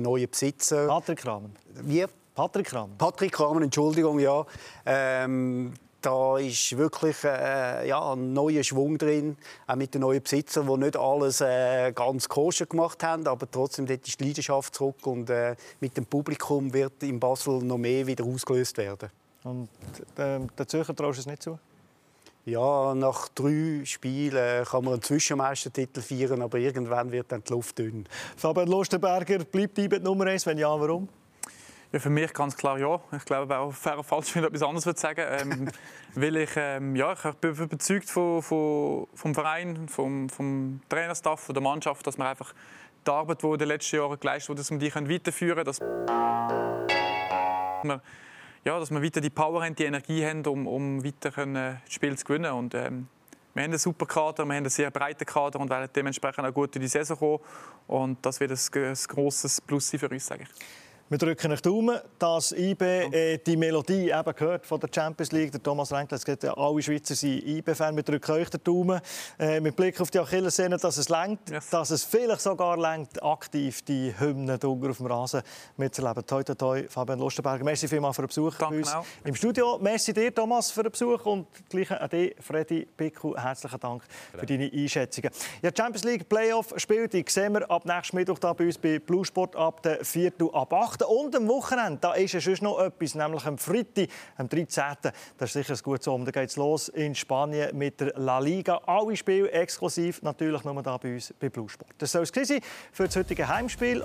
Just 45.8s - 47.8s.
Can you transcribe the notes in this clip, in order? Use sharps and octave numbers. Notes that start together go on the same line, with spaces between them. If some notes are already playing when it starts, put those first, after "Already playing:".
Already playing: A#1
A#2
A#1
F#2 C#5 E5
F#2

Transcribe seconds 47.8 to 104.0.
wir, ja, dass wir weiter die Power haben, die Energie haben, um, um weiter können, das Spiel zu gewinnen. Und, ähm, wir haben einen super Kader, wir haben einen sehr breiten Kader und werden dementsprechend auch gut in die Saison kommen. Und das wird ein, ein grosses Plus sein für uns, sage ich. Wir drücken euch Daumen, dass IB äh, die Melodie eben gehört von der Champions League. Der Thomas Renkler hat gesagt, alle Schweizer sind IB-Fan. Wir drücken euch den Daumen. Äh, mit Blick auf die Achillessehne, dass es längt, yes. dass es vielleicht sogar längt, aktiv die Hymnen Dunker auf dem Rasen mitzuerleben. Toi, toi, toi, Fabian Lustenberger. Merci vielmals für den Besuch Danke bei uns auch. im Studio. Merci dir, Thomas, für den Besuch und gleich an dich, Freddy Pickel. Herzlichen Dank für deine Einschätzungen. Ja, Champions League Playoff-Spiel, die sehen wir ab nächsten Mittwoch da bei uns bei Blue Sport ab der 4. ab 8. Und am Wochenende, da ist ja schon noch etwas, nämlich am Freitag, am 13. Das ist sicher ein gutes um. Da geht es los in Spanien mit der La Liga. Alle Spiele exklusiv, natürlich nur da bei uns bei Blue Sport. Das soll es sein für das heutige Heimspiel.